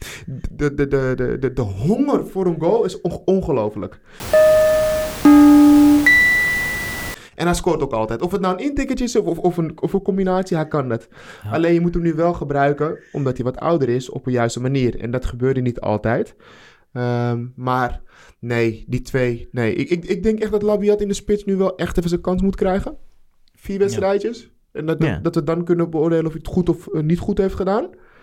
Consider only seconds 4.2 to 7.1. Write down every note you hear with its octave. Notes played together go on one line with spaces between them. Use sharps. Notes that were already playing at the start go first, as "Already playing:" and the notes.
D#5
D4
B6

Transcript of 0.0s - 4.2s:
de, de, de, de, de, de honger voor een goal is on- ongelooflijk.